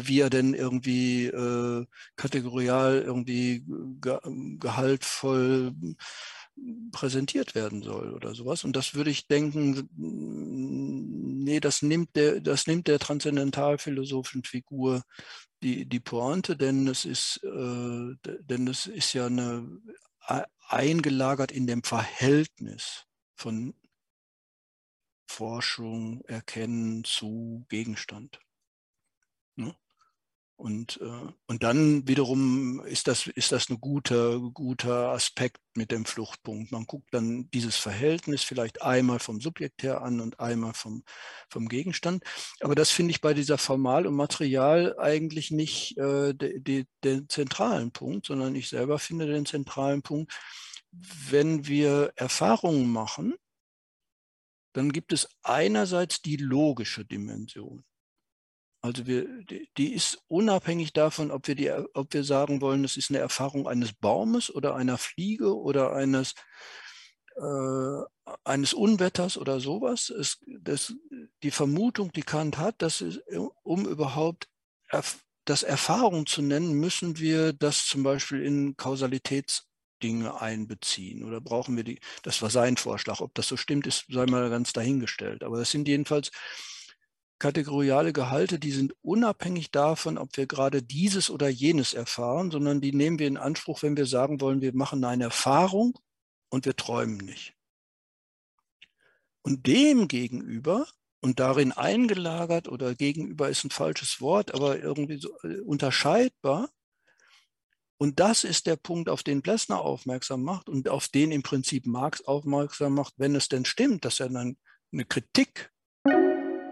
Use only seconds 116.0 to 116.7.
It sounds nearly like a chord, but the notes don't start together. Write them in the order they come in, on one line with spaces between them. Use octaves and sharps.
C#4 F#5 D#5 F#4 E4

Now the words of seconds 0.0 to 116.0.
wie er denn irgendwie äh, kategorial irgendwie ge gehaltvoll präsentiert werden soll oder sowas. Und das würde ich denken, nee, das nimmt der, das nimmt der transzendentalphilosophischen Figur die, die Pointe, denn es ist, äh, denn es ist ja eine eingelagert in dem Verhältnis von Forschung, Erkennen zu Gegenstand. Ne? Und, äh, und dann wiederum ist das, ist das ein guter, guter Aspekt mit dem Fluchtpunkt. Man guckt dann dieses Verhältnis vielleicht einmal vom Subjekt her an und einmal vom, vom Gegenstand. Aber das finde ich bei dieser Formal und Material eigentlich nicht äh, de, de, den zentralen Punkt, sondern ich selber finde den zentralen Punkt, wenn wir Erfahrungen machen, dann gibt es einerseits die logische Dimension. Also wir, die ist unabhängig davon, ob wir, die, ob wir sagen wollen, es ist eine Erfahrung eines Baumes oder einer Fliege oder eines, äh, eines Unwetters oder sowas. Es, das, die Vermutung, die Kant hat, dass es, um überhaupt erf das Erfahrung zu nennen, müssen wir das zum Beispiel in Kausalitäts Dinge einbeziehen? Oder brauchen wir die, das war sein Vorschlag. Ob das so stimmt, ist, sei mal ganz dahingestellt. Aber das sind jedenfalls kategoriale Gehalte, die sind unabhängig davon, ob wir gerade dieses oder jenes erfahren, sondern die nehmen wir in Anspruch, wenn wir sagen wollen, wir machen eine Erfahrung und wir träumen nicht. Und dem gegenüber und darin eingelagert oder gegenüber ist ein falsches Wort, aber irgendwie so äh, unterscheidbar, und das ist der Punkt, auf den Plessner aufmerksam macht und auf den im Prinzip Marx aufmerksam macht, wenn es denn stimmt, dass er dann eine Kritik